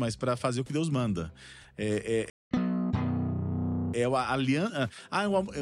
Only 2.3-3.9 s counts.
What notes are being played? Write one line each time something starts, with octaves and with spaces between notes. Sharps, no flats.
F#3 B3
F#2 B2 D#3 B3